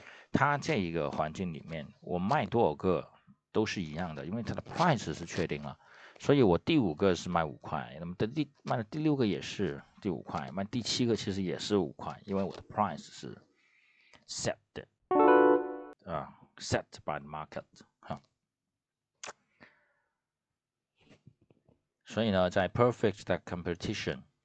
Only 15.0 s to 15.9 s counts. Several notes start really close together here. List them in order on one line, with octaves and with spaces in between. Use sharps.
F#4 D4 A4 F4 B4